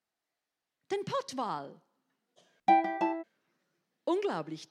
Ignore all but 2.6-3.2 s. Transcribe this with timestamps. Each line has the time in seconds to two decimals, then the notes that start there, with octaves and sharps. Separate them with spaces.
2.68 E4 G5
2.84 G4
3.01 E4 A5